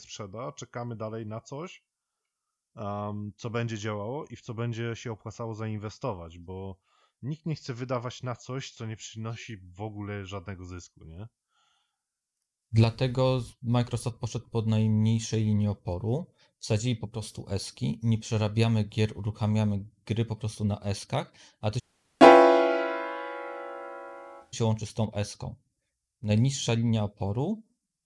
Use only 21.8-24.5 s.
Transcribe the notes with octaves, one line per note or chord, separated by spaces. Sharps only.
C#4 E4 F4 B4 G5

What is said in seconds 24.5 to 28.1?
się łączy z tą eską. Najniższa linia oporu,